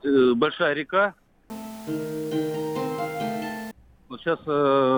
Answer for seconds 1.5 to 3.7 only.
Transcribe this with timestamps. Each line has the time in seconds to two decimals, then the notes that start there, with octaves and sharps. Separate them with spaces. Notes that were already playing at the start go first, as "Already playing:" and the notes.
Already playing: A3 C4
1.87 D#3
2.31 D#3 G5
2.54 A#5
2.75 C4 C6
2.98 F5
3.20 A3 G5
3.42 A5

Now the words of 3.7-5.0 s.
Вот сейчас